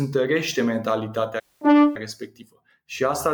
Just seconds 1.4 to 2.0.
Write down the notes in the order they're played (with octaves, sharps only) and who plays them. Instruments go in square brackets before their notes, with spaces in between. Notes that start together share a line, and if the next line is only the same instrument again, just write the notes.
[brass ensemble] D4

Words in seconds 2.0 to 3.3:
respectivă. Și asta